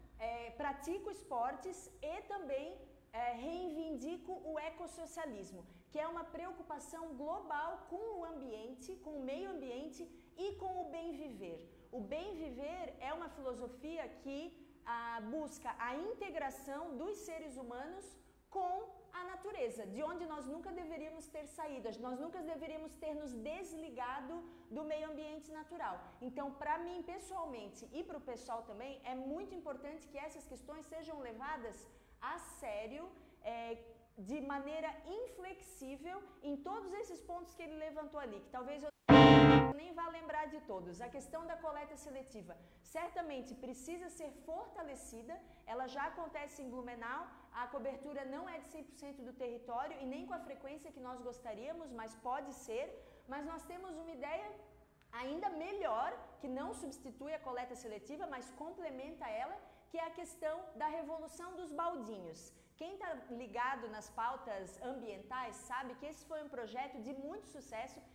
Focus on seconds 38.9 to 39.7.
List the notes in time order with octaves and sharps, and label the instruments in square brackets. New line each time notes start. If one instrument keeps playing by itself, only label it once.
[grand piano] C#2 A2 D3 [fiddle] C4 A#4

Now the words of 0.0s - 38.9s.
é, pratico esportes e também é, reivindico o ecossocialismo, que é uma preocupação global com o ambiente, com o meio ambiente e com o bem viver. O bem viver é uma filosofia que ah, busca a integração dos seres humanos com a natureza, de onde nós nunca deveríamos ter saído, nós nunca deveríamos ter nos desligado do meio ambiente natural. Então, para mim pessoalmente e para o pessoal também, é muito importante que essas questões sejam levadas a sério. É, de maneira inflexível em todos esses pontos que ele levantou ali, que talvez eu